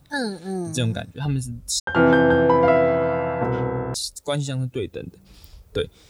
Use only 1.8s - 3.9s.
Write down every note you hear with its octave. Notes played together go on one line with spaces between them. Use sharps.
G6
F2 C3 E3 F6
G6
G6
B5
F5
E5
C2 B2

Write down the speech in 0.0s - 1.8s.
嗯嗯，这种感觉，他们是